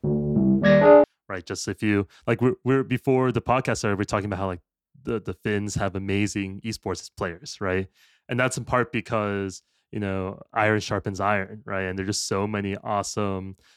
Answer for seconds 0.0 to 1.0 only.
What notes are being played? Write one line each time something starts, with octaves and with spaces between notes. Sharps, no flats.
D2
C2
D#2 G3 D5 G#6 A#6
D4 G#4